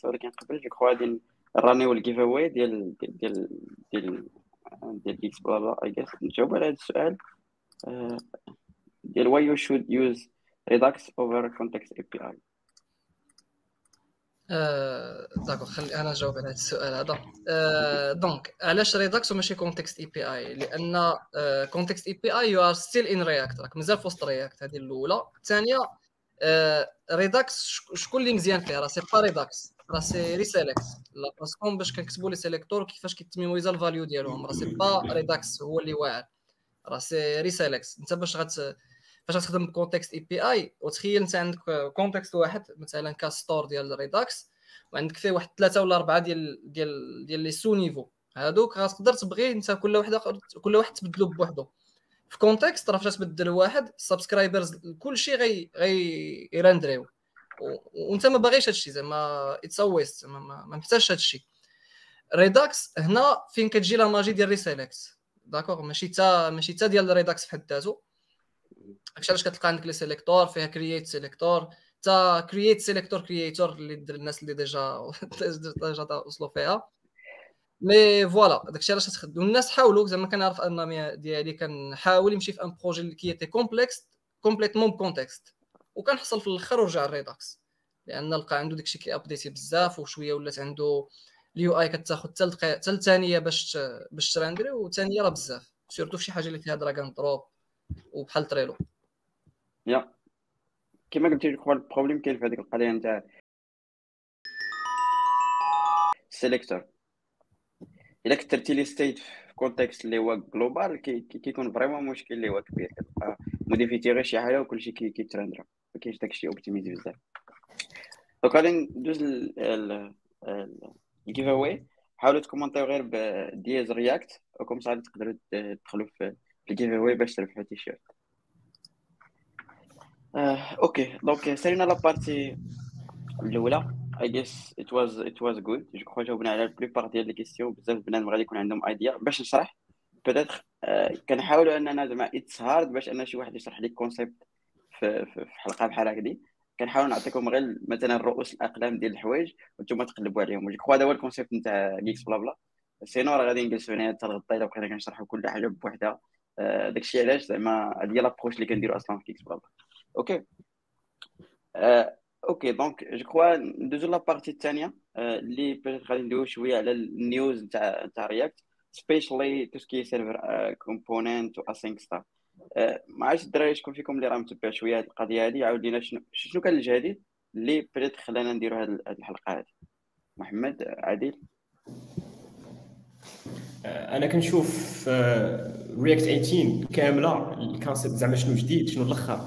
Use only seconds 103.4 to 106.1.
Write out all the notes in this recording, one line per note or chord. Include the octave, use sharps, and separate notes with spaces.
A6
A#6
D#6
B5
F7
B5
C#6
E7
G#5
D#6
D6
B5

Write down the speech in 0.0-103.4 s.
ولكن قبل je crois غادي نرانيو ال giveaway ديال ديال ديال ديال إكس بلا بلا I guess نجاوب على هذا السؤال ديال why you should use Redux over context API آه، d'accord خلي أنا نجاوب على هذا السؤال هذا. donc علاش Redux وماشي context API لأن context API you are still in React راك مازال في وسط React هذه الأولى. الثانية Redux شكون اللي مزيان فيها؟ راه c'est pas Redux راه c'est Reselect là parce que باش كنكتبوا les sélecteurs كيفاش كيتميمويزا ال value ديالهم راه c'est pas Redux هو اللي واعر راه c'est Reselect انت باش غت فاش غتخدم ب context API وتخيل انت عندك context واحد مثلا ك store ديال Redux وعندك فيه واحد ثلاثة ولا اربعه ديال ديال ديال les sous-niveaux هادوك غتقدر تبغي انت كل واحد كل واحد تبدلو بوحدو في context راه فاش تبدل واحد ال subscribers كلشي غي غي يرندريو وانت ما باغيش هادشي زعما it's waste ما, محتاجش هادشي Redux هنا فين كتجي la magie ديال Reselect d'accord ماشي تا ماشي تا ديال Redux في حد ذاته داكشي علاش كتلقى عندك لي سيليكتور فيها كرييت سيليكتور تا كرييت سيليكتور كرييتور اللي الناس اللي ديجا ديجا وصلوا فيها مي فوالا داكشي علاش تخدم الناس حاولوا زعما كنعرف ان ديالي كنحاول يمشي في ان بروجي اللي كيتي كومبلكس كومبليتمون وكنحصل في الآخر ورجع الريداكس لأن لقى عنده داكشي كي ابديتي بزاف وشويه ولات عنده اليو اي كتاخذ حتى الثانية باش باش تراندري وثانية راه بزاف سورتو في شي حاجة اللي فيها دراغون دروب وبحال Trello yeah. كما قلتي je ال problème كاين في هذيك القضية نتاع